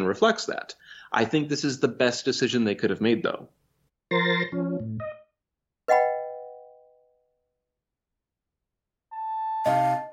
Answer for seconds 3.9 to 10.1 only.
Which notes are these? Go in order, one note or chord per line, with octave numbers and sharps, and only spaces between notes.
F3 A#4 C5 C6 A6 A#6
F3 C#4
A2
D#5
B4 D#5 F#5 G5 B5
A5
C3 D#4 D#5 F5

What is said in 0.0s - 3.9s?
reflects that. I think this is the best decision they could have made, though.